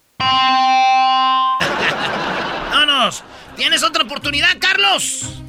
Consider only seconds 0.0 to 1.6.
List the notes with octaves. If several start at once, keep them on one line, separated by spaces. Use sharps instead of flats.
G5 C6